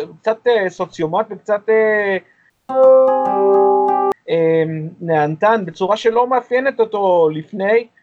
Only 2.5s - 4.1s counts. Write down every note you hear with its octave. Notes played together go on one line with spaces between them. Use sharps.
C4
D6
G#4
G3
G#4
G4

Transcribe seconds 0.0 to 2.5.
קצת סוציומט וקצת